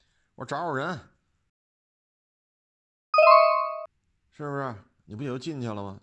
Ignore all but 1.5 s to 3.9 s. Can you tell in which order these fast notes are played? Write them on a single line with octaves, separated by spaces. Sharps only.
D#6 D#5 E5 C6 C#6